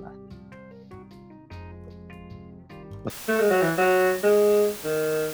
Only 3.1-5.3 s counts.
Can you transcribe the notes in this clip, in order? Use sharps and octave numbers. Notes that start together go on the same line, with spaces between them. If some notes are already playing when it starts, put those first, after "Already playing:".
A3
G#3
F#3
E3
F#3
G#3
D#3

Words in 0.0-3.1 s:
nada. O